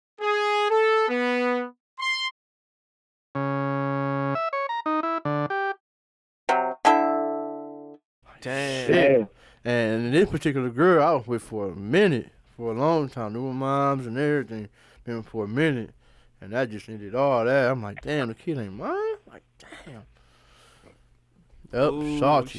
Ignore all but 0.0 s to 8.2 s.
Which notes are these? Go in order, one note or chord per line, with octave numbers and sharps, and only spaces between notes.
G#4
A4
B3
C6
C#3
E5
C#5
A#5
D#4
E4
D3
G4
C3 F#3
D3 E4 A4 E5